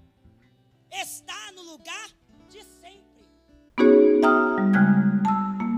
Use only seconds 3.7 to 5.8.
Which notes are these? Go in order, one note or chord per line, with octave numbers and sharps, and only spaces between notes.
B3 C#4 D#4 F#4 G#4 C#5
E5 G5 A#5 D#6 F6
G3
C#3 G#3 G5 F#6 G#6
A5 E6
A#3